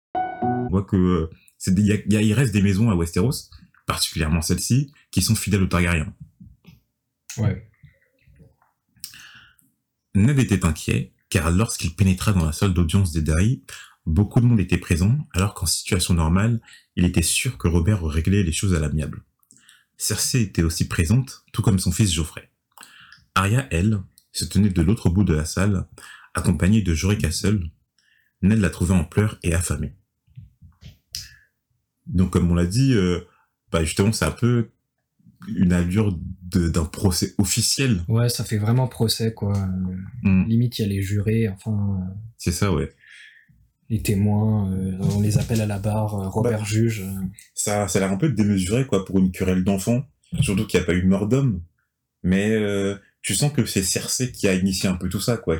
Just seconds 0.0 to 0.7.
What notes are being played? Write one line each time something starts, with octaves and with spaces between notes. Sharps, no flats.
F#5
B2 F#5